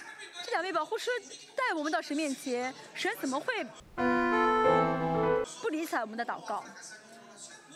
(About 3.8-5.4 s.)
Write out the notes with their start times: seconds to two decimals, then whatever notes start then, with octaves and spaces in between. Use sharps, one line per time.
3.98 B3 F4 B4
4.32 A4
4.64 E3 C4 C5
4.99 E3
5.15 A4
5.23 B4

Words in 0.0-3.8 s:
假位保护师带我们到神面前，神怎么会